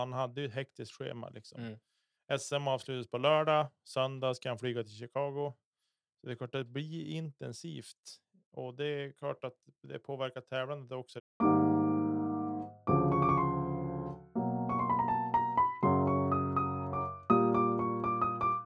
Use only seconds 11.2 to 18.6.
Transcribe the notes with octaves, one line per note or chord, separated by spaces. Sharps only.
G#2 D#3 G3 A#3 D6
D2 C#3 F3 D6
C#6
D6
C#6
C6
B2 F#3 A#3
C#6
C6
B5
A#5
A5
A#5
B5
F#2 C#3 F#3 C6
C#6
D#6
D#6
D6
A#2 G3 A#3 D#6
D6
C#6
D6
D#6
D6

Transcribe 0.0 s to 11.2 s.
Han hade ju ett hektiskt schema liksom. Mm. SM avslutas på lördag. Söndag ska han flyga till Chicago. Så det är klart att det blir intensivt och det är klart att det påverkar tävlandet också.